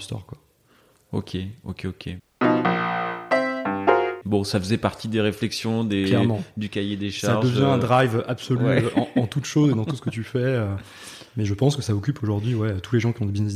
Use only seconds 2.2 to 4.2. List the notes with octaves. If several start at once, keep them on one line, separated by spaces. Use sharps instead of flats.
B2 F3 D#4
A#1
C4 E5
G2
F4 F#4 G#4 A#4 C5